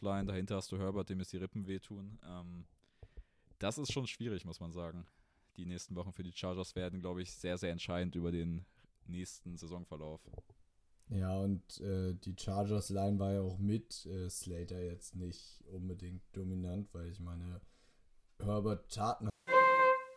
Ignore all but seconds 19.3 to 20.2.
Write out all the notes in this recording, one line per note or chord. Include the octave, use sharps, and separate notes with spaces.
C5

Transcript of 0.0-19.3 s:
Line. Dahinter hast du Herbert, dem jetzt die Rippen wehtun. Ähm, das ist schon schwierig, muss man sagen. Die nächsten Wochen für die Chargers werden, glaube ich, sehr, sehr entscheidend über den nächsten Saisonverlauf. Ja, und äh, die Chargers-Line war ja auch mit äh, Slater jetzt nicht unbedingt dominant, weil ich meine, Herbert taten